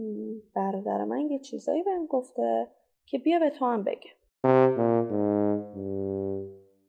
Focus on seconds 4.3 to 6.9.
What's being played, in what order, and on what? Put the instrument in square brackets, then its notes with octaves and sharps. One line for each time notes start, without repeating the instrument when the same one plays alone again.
[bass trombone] C3
A#2
G#2
G2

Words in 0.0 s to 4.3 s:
برادر من یه چیزایی بهم گفته که بیا به تو هم بگه.